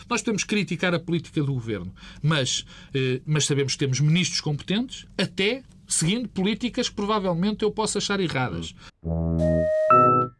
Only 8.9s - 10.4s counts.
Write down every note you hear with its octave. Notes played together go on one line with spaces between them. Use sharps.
E2
D#5
G#1 B2 E6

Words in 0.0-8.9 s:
Nós podemos criticar criticar a política do governo, mas, eh, mas sabemos que temos ministros competentes, até seguindo políticas que provavelmente eu posso achar erradas.